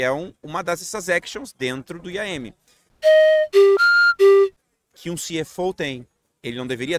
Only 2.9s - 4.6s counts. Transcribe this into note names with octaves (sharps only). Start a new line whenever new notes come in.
D#5
G4
F6
G4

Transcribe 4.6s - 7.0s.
que um CFO tem, ele não deveria